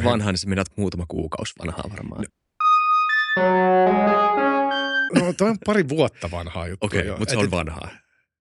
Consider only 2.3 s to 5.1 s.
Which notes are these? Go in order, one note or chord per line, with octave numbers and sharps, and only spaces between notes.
D#6
A6
F#3
G#3
G#4
C#4
G6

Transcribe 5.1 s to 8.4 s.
No toi on pari vuotta vanhaa juttu. Okei, okay, mutta se on vanhaa.